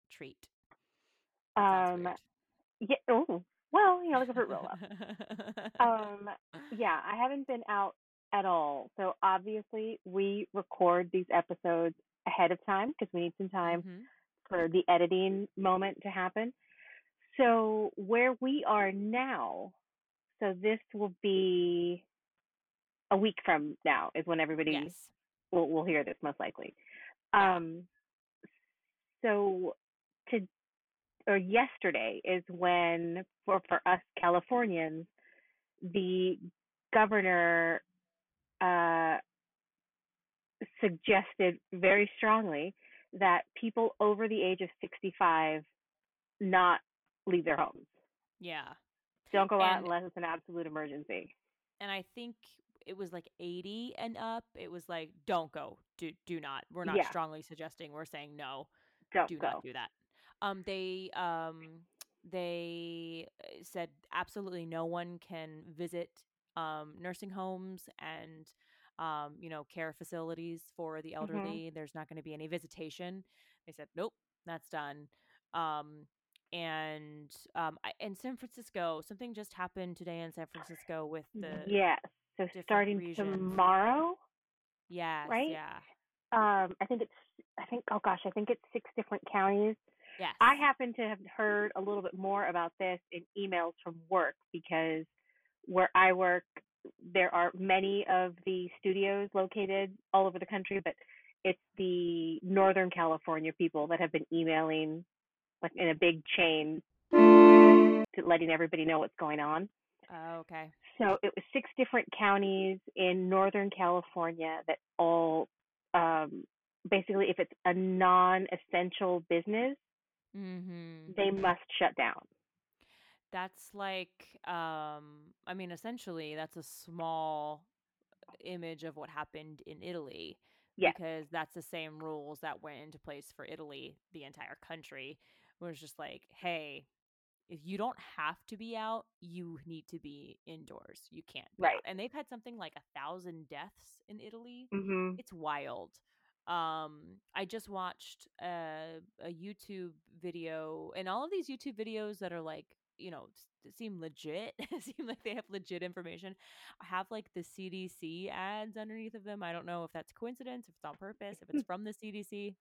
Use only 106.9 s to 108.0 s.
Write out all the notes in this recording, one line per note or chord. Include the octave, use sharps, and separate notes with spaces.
A3 D4 F4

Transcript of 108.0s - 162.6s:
to letting everybody know what's going on. Oh, okay. So it was six different counties in Northern California that all um, basically, if it's a non essential business, Mhm. they must shut down. that's like um i mean essentially that's a small image of what happened in italy Yeah. because that's the same rules that went into place for italy the entire country it's just like hey if you don't have to be out you need to be indoors you can't be out. Right. and they've had something like a thousand deaths in italy Mm-hmm. it's wild um i just watched a, a youtube video and all of these youtube videos that are like you know seem legit seem like they have legit information have like the cdc ads underneath of them i don't know if that's coincidence if it's on purpose if it's from the cdc